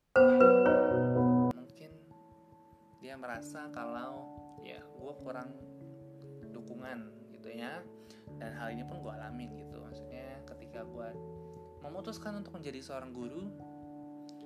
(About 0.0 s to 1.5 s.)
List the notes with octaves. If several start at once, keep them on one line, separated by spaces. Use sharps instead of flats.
B3 C5
F#3 B4
D#4 C#5
B2
B3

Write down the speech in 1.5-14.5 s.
Mungkin dia merasa kalau ya gue kurang dukungan gitu ya. Dan hal ini pun gue alamin gitu. Maksudnya ketika gue memutuskan untuk menjadi seorang guru